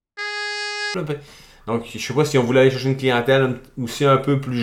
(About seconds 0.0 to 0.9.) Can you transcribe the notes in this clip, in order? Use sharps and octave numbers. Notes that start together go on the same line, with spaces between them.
G#4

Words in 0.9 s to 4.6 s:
Là. Donc je sais pas si on voulait aller chercher une clientèle aussi un peu plus